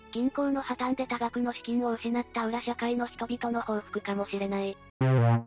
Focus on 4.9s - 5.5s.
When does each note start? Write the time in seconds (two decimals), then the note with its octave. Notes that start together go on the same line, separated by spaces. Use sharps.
5.01 C3
5.18 A#2